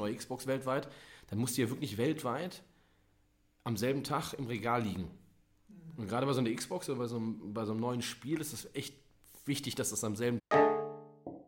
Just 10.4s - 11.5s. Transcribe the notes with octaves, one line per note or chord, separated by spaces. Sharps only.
D3 A3 G#4 D#5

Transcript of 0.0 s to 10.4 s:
neue Xbox weltweit, dann muss die ja wirklich weltweit am selben Tag im Regal liegen. Und gerade bei so einer Xbox oder bei so einem, bei so einem neuen Spiel ist das echt wichtig, dass das am selben